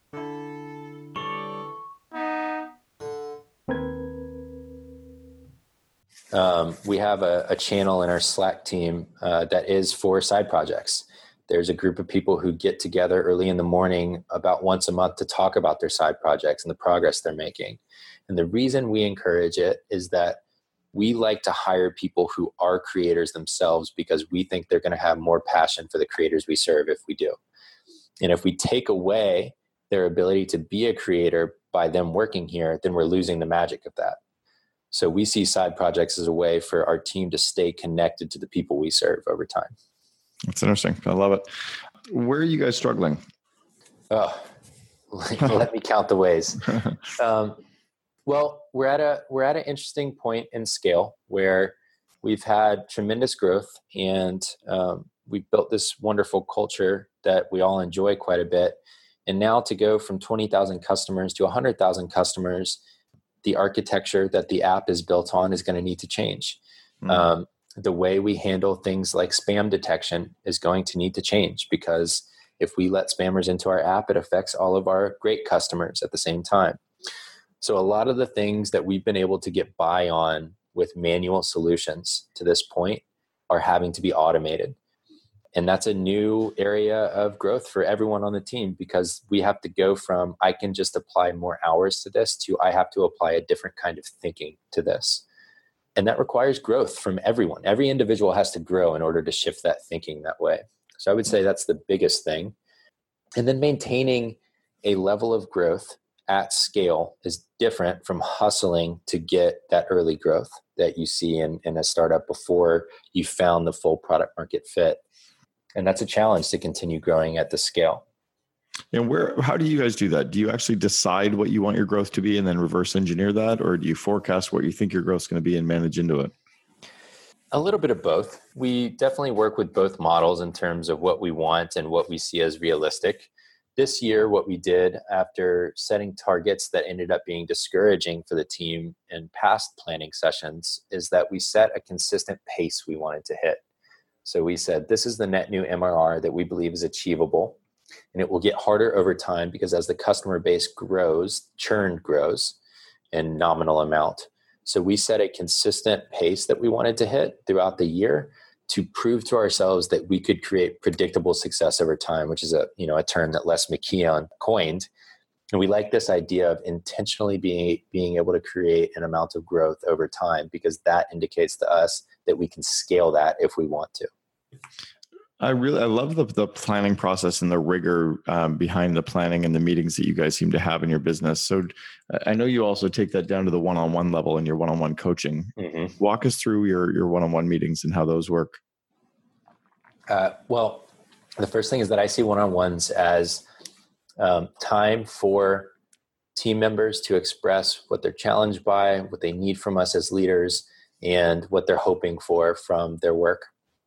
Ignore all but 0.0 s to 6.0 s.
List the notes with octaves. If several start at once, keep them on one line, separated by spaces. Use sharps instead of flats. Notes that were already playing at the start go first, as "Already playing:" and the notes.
D3 E4 A4
E3 G3 A4 C#5 D5 C#6
B3 D#4
D3
D#2 C4 A#4 B4 G#6